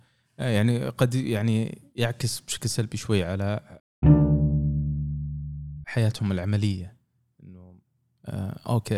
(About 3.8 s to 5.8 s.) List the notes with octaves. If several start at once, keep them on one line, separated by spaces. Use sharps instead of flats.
D2 D#3 D4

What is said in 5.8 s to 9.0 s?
حياتهم آه أوكي